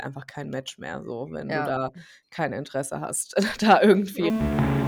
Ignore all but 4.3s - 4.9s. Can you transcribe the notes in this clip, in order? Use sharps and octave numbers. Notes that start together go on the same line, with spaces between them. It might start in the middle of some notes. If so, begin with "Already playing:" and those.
Already playing: A3
D2
C#3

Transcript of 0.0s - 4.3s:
einfach kein Match mehr so, wenn du Ja. da kein Interesse hast, da irgendwie Ja.